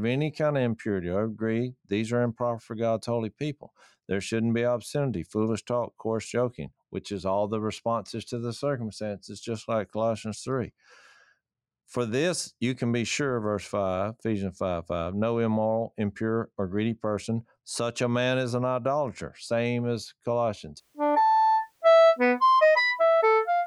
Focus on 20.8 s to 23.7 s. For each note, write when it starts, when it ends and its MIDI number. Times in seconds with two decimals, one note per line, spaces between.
20.97 21.15 62
21.16 21.59 81
21.84 22.10 76
22.19 22.33 59
22.41 22.60 84
22.61 22.71 75
22.76 22.92 83
23.00 23.21 76
23.22 23.40 69
23.48 23.61 77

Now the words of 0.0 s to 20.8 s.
any kind of impurity or of greed. These are improper for God's holy people. There shouldn't be obscenity, foolish talk, coarse joking, which is all the responses to the circumstances, just like Colossians 3. For this you can be sure, verse 5, Ephesians 5 5, no immoral, impure, or greedy person, such a man is an idolater, same as Colossians.